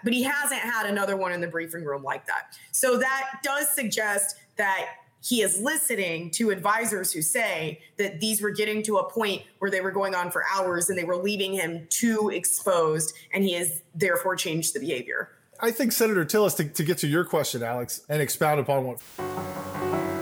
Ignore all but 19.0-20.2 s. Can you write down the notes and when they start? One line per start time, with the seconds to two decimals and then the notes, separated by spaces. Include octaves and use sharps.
19.18 G1 F#4
19.37 F#2
19.56 G1
19.74 G1
19.82 F#4
19.92 F#2 E4